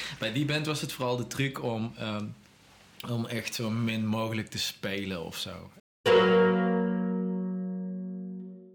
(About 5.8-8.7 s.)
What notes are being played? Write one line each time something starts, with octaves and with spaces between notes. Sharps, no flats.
F#3 A#3 B4